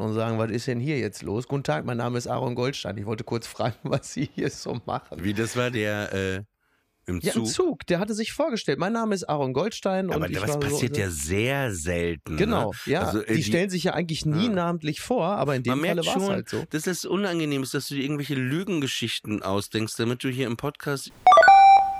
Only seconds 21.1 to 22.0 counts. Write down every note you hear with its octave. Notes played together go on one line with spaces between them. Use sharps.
F#5
D6
E5
F#6
G5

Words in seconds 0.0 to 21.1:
und sagen, was ist denn hier jetzt los? Guten Tag, mein Name ist Aaron Goldstein. Ich wollte kurz fragen, was Sie hier so machen. Wie, das war der äh, im Ja, Zug? im Zug. Der hatte sich vorgestellt. Mein Name ist Aaron Goldstein. Aber und ich was passiert so, ja sehr selten. Genau, ne? ja. Also, äh, die, stellen sich ja eigentlich nie namentlich vor, aber in dem Man Falle merkt war es schon, halt so. dass es unangenehm ist, dass du dir irgendwelche Lügengeschichten ausdenkst, damit du hier im Podcast